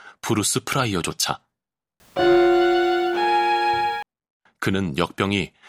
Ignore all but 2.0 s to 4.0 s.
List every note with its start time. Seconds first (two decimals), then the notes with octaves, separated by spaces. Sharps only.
2.17 F4 C#5 F5 F#5
3.15 A#4 G#5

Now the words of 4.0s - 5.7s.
그는 역병이